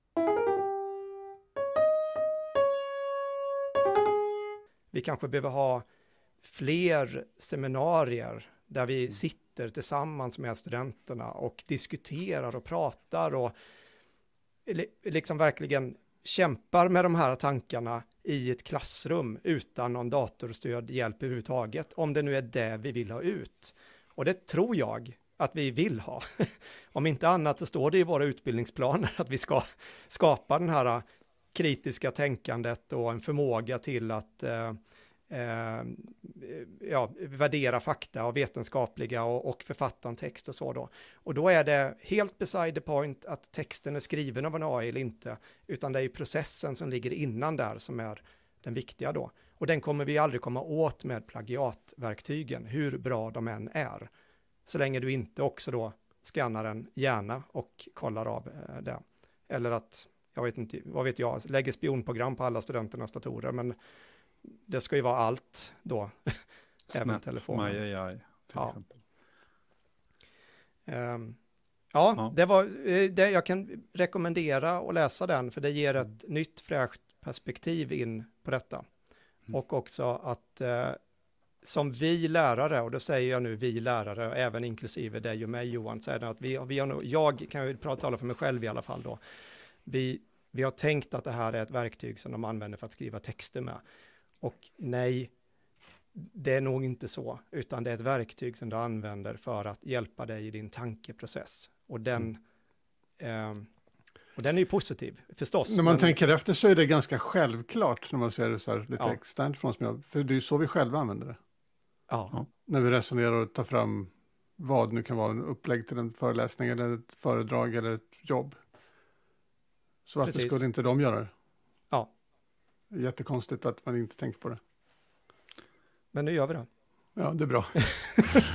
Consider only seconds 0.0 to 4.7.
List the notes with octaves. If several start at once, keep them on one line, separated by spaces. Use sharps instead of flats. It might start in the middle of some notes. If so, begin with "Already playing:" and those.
E4
G#4
A#4
G4
G4
C#5
D#5
D#5
C#5
C#5
G4
G#4
G#4